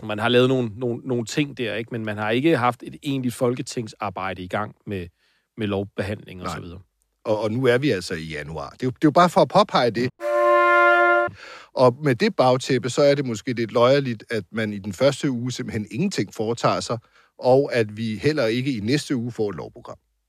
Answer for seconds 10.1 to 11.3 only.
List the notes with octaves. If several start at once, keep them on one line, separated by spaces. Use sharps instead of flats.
F4 D5